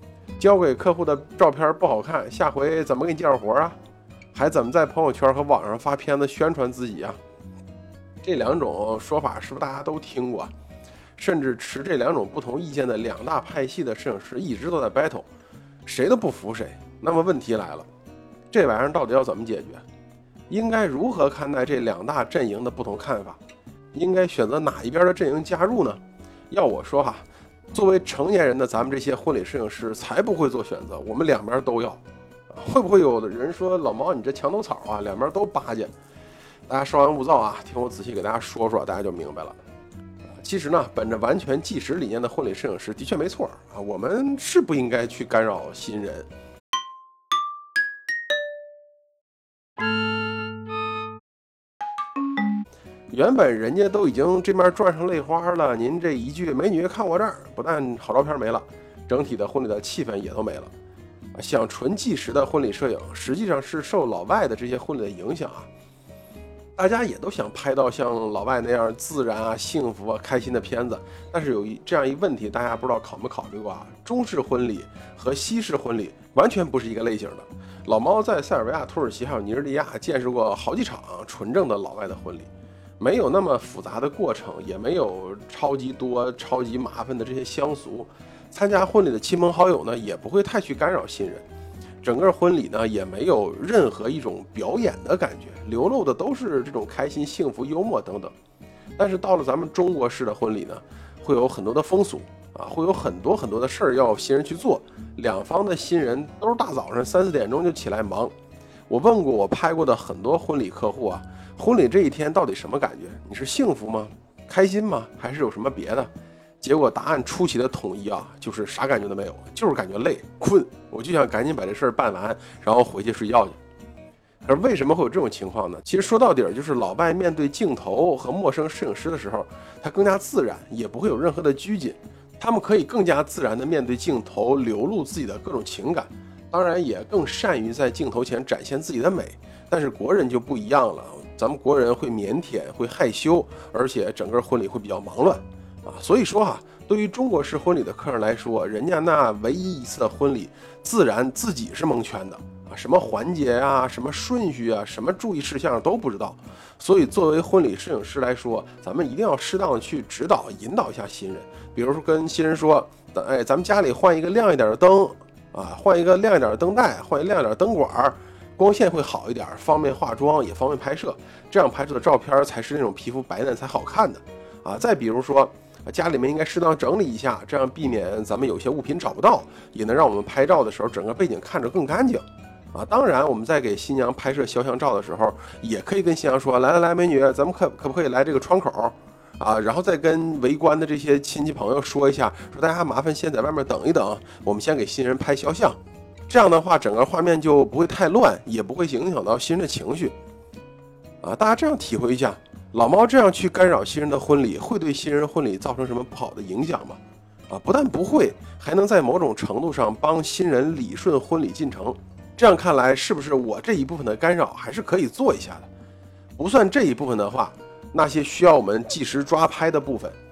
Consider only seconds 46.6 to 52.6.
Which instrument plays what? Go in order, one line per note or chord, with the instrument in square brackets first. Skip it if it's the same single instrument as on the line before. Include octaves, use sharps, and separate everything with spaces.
[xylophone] C6
D6
G#6
A#6
D5
[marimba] G#2 A3 G#6 [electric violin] A4 F6
[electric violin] A4 D#6
[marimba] G#5
D6
C#4
G#3